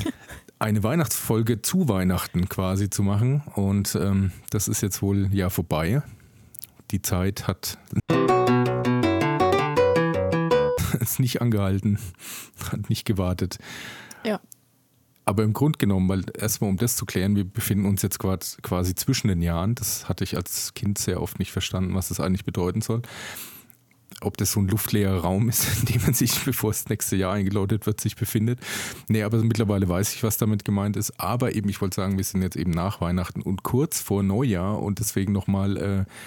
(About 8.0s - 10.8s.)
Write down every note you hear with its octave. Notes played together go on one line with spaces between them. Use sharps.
C3 E3
B1 F#4
B2
B1
B2
F#2 E4
D3
F#2 F#4
G4
D3
F#2 B4
E3
F#2
E3
D2 B4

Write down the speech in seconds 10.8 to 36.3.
es nicht angehalten, hat nicht gewartet. Ja. Aber im Grunde genommen, weil erstmal um das zu klären, wir befinden uns jetzt quasi zwischen den Jahren. Das hatte ich als Kind sehr oft nicht verstanden, was das eigentlich bedeuten soll. Ob das so ein luftleerer Raum ist, in dem man sich, bevor das nächste Jahr eingeläutet wird, sich befindet. Nee, aber mittlerweile weiß ich, was damit gemeint ist. Aber eben, ich wollte sagen, wir sind jetzt eben nach Weihnachten und kurz vor Neujahr und deswegen nochmal äh,